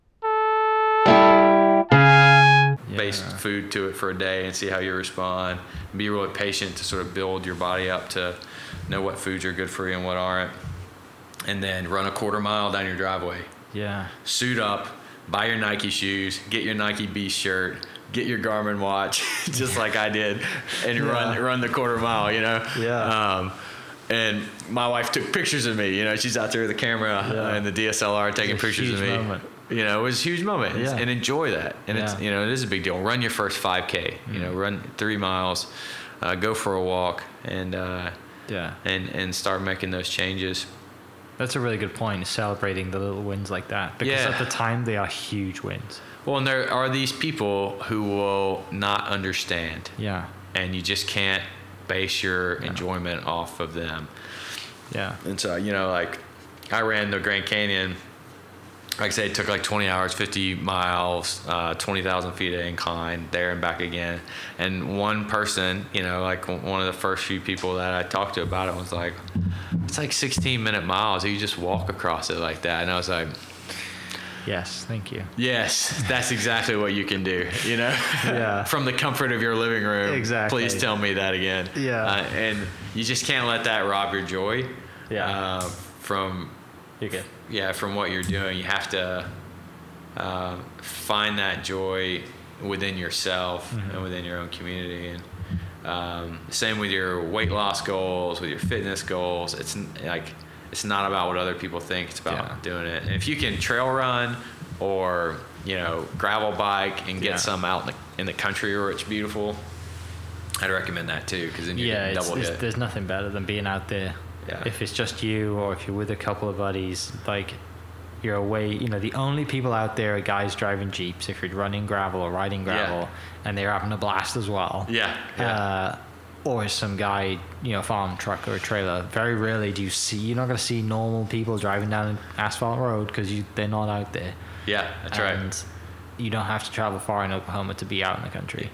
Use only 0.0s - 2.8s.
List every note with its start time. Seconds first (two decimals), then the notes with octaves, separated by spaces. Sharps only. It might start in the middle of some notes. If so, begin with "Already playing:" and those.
0.24 A4
1.06 G3 E4 G4
1.92 C#3 F5 G#5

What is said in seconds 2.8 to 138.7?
based Yeah. food to it for a day and see how you respond. Be really patient to sort of build your body up to know what foods are good for you and what aren't. And then run a quarter mile down your driveway Yeah. suit up, buy your Nike shoes, get your Nike Beast shirt, get your Garmin watch, just like I did, and run Yeah. run the quarter mile. You know. Yeah. Um, and my wife took pictures of me. You know, she's out there with the camera Yeah. and the DSLR taking pictures of me. moment. You know, it was a huge moment, Yeah. and enjoy that. And it's you know, it is a big deal. Run your first 5K. You know, run three miles, uh, go for a walk, and uh, Yeah. and and start making those changes. That's a really good point. Celebrating the little wins like that because Yeah. at the time they are huge wins. Well, and there are these people who will not understand. Yeah. and you just can't base your enjoyment off of them. Yeah. And so, you know, like I ran the Grand Canyon. Like I said, it took like 20 hours, 50 miles, uh, 20,000 feet of incline there and back again. And one person, you know, like one of the first few people that I talked to about it was like, it's like 16 minute miles. You just walk across it like that. And I was like, Yes. Thank you. Yes, that's exactly what you can do. You know, Yeah. from the comfort of your living room. Exactly. Please tell me that again. Yeah. Uh, and you just can't let that rob your joy. Yeah. Uh, from You're good. yeah, from what you're doing, you have to uh, find that joy within yourself Mm-hmm. and within your own community. And um, same with your weight loss goals, with your fitness goals. It's like it's not about what other people think. It's about Yeah. doing it. And if you can trail run or you know gravel bike and get Yeah. some out in the, in the country where it's beautiful, I'd recommend that too because then you yeah, get it's, double it's, there's nothing better than being out there. Yeah. If it's just you or if you're with a couple of buddies, like you're away, you know, the only people out there are guys driving Jeeps if you're running gravel or riding gravel Yeah. and they're having a blast as well. Yeah, yeah. Uh, or some guy, you know, farm truck or a trailer. Very rarely do you see, you're not going to see normal people driving down an asphalt road because they're not out there. yeah, that's right. and you don't have to travel far in Oklahoma to be out in the country.